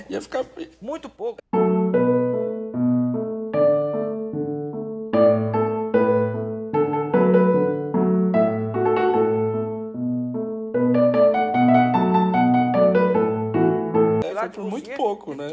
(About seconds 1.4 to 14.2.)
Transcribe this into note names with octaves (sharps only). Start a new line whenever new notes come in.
F#3 A3 A4
B2 B4
A3
B2
A3
D3 D5
A3
D3
A3
A2 D5
A3 A4
A2 B4
A3
D3 A4
A4
F#3 A3 B4
B4
D3
F#3 A3
A2 E5
A3 F#4
A4
F#4
A2 A4
A3
B2
A3
B2 B4
D5
A3 D5
F#5
B2 F#5
E5
F#5
F#3 A3 A5
A5
B2 F#5
F#5
F#3 A3 D5
B4
A2 A4
E3 A3 F#4
A2 A4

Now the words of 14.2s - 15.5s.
É, foi por muito pouco, né?